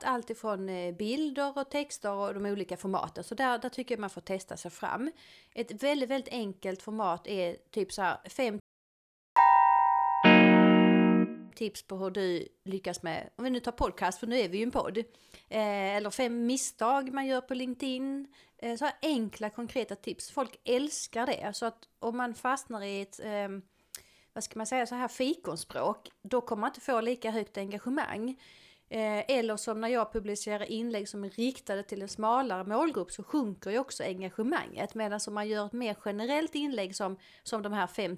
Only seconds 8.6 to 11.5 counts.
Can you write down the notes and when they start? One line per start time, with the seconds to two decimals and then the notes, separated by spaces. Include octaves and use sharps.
9.36 G5 A#5 B5
10.24 F#3 A#3 D#4